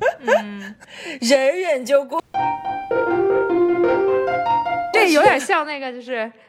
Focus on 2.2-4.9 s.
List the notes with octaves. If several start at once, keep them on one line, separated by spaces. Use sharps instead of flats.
G5
A#5
G5
A#4
F4
G4
A#4
F4
F4
A#4
G4
C5
F5
A#5
F5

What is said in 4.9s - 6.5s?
这有点像那个就是。